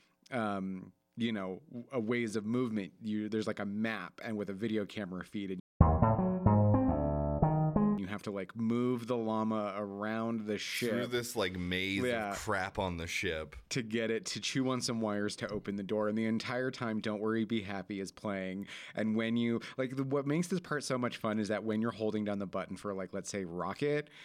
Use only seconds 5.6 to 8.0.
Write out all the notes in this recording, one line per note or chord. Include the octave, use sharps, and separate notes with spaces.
D#2
A2
F#3
G#2
C4
D2
D#3
G#3